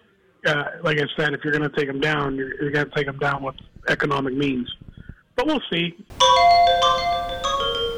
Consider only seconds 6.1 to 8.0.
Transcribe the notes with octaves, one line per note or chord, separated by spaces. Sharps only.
C5 B5 C#6
F5
F5
C5
C5 C6 D6
F5
C5
C5
C#5 C#6 D#6
A#4
A#4